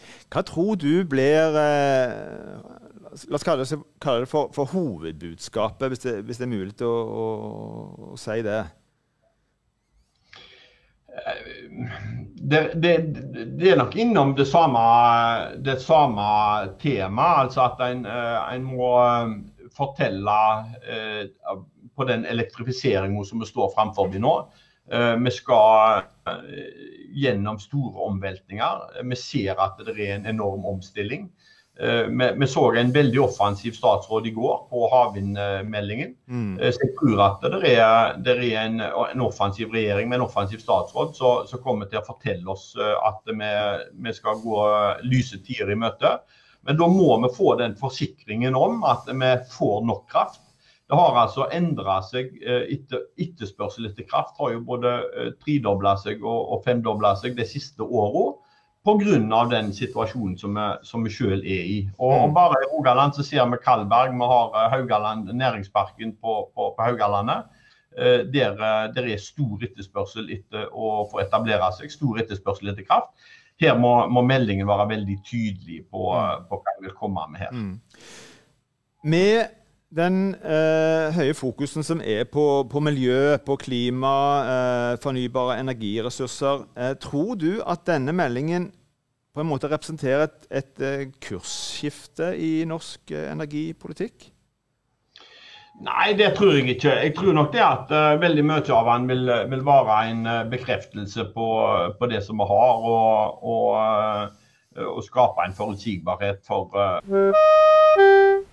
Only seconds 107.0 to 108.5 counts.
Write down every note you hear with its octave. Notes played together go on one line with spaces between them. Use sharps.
G3
D#5
G4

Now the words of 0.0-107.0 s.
Hva tror du blir eh, La oss kalle det, kalle det for, for, hovedbudskapet, hvis det, hvis det, er mulig å, å, å si det? Det, det, det, er nok innom det samme, det samme temaet. Altså at en, eh, en må eh, fortelle eh, på den elektrifiseringen som vi står framfor nå. Vi skal gjennom store omveltninger. Vi ser at det er en enorm omstilling. Eh, vi, så en veldig offensiv statsråd i går på havvindmeldingen. Mm. Eh, så jeg tror at det er, det er en, en, offensiv regjering med en offensiv statsråd som kommer til å fortelle oss eh, at vi, vi, skal gå lyse tider i møte. Men da må vi få den forsikringen om at vi får nok kraft. Det har altså endra seg etter etterspørsel etter kraft. har jo både tredobla seg og, og femdobla seg de siste åra pga. den situasjonen som vi, som vi selv er i. Og, og, mm. Bare i Rogaland så ser vi Kalberg, vi har eh, Haugaland, næringsparken på, på, på Haugalandet. Eh, der, eh, der, er stor etterspørsel etter å få etablere seg, stor etterspørsel etter kraft. Her må, må meldingen være veldig tydelig på, mm. på hva vi vil komme med her. Mm. Med den eh, høye fokusen som er på, på miljø, på klima, eh, fornybare energiressurser, eh, tror du at denne meldingen på en måte representerer et, et eh, kursskifte i norsk eh, energipolitikk? Nei, det tror jeg ikke. Jeg tror nok det at uh, veldig mye av den vil, vil være en uh, bekreftelse på, på, det som vi har, og, og, uh, og skape en forutsigbarhet for,